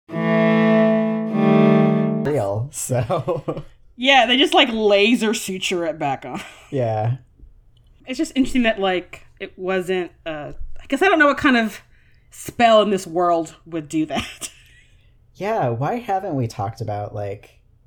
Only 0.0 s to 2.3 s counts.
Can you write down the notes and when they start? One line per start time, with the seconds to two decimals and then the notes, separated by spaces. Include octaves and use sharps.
0.13 E3 A3
1.30 D#3 G3 A3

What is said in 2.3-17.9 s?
real. So Yeah, they just like laser suture it back on. yeah. It's just interesting that like it wasn't. Uh, I guess I don't know what kind of spell in this world would do that. Yeah, why haven't we talked about like